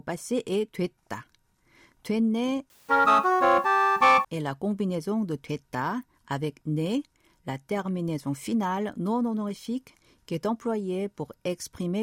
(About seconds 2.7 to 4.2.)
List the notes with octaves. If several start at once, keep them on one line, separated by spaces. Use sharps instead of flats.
C#4 A#4
A3 C#4 D#6 E6
F#4
C4 F4 C#5
G4 A5
C4 A5 C#6 D6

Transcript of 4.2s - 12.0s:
est la combinaison de 됐다 avec né, la terminaison finale non honorifique qui est employée pour exprimer